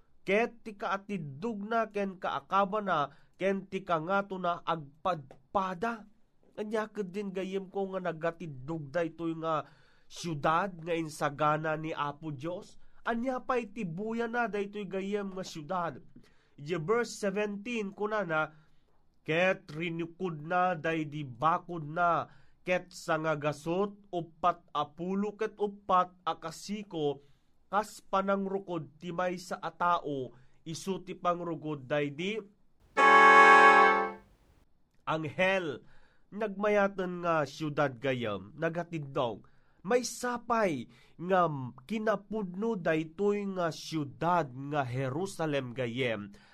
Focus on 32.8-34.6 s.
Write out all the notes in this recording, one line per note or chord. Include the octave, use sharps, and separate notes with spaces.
G3 C#4 F4 A4 C5 C#5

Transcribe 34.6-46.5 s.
anghel, nagmayaten nga syudad gayam, nagatidong, may sapay nga kinapudno daytoy nga syudad nga Jerusalem gayem,